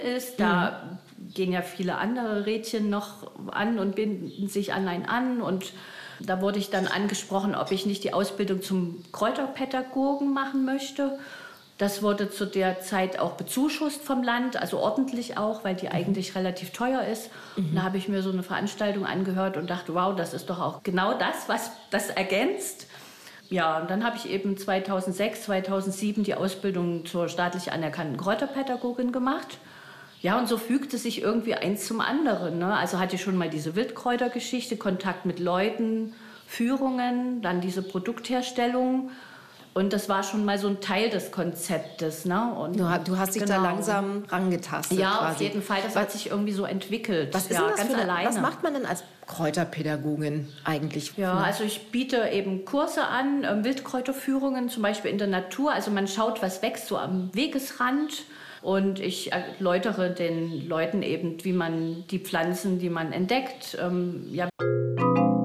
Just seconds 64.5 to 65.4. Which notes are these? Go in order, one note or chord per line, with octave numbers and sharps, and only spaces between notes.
B2 F4 G#4 C5
F3 C4 D4 B4 B5 D#6
G#3 C4 D4 C5 F5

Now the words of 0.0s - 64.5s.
ist, da gehen ja viele andere Rädchen noch an und binden sich an ein an und da wurde ich dann angesprochen, ob ich nicht die Ausbildung zum Kräuterpädagogen machen möchte. Das wurde zu der Zeit auch bezuschusst vom Land, also ordentlich auch, weil die eigentlich relativ teuer ist. Und da habe ich mir so eine Veranstaltung angehört und dachte, wow, das ist doch auch genau das, was das ergänzt. Ja, und dann habe ich eben 2006, 2007 die Ausbildung zur staatlich anerkannten Kräuterpädagogin gemacht. Ja, und so fügte sich irgendwie eins zum anderen. Ne? Also hatte ich schon mal diese Wildkräutergeschichte, Kontakt mit Leuten, Führungen, dann diese Produktherstellung. Und das war schon mal so ein Teil des Konzeptes. Ne? Und du, du hast dich da Genau. langsam rangetastet. Ja, quasi. auf jeden Fall. Das hat sich irgendwie so entwickelt. Was ist ja, das ganz für eine, alleine. Was macht man denn als Kräuterpädagogin eigentlich? Ja, also ich biete eben Kurse an, ähm, Wildkräuterführungen, zum Beispiel in der Natur. Also man schaut, was wächst so am Wegesrand. Und ich erläutere den Leuten eben, wie man die Pflanzen, die man entdeckt, ähm, ja,